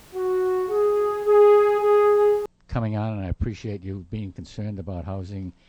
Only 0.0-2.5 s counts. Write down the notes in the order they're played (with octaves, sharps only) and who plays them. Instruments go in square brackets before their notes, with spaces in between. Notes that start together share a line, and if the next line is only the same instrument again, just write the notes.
[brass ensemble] F#4
G#4
G#4
G#4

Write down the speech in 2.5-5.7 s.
coming on, and I appreciate you being concerned about housing.